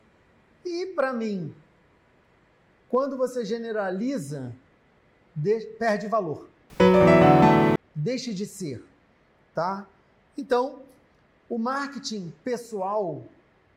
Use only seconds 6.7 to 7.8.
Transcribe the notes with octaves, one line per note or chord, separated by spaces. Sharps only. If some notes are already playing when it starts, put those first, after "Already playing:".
F#3 B4
D5
E2
E5
D3 F#5
A3 A5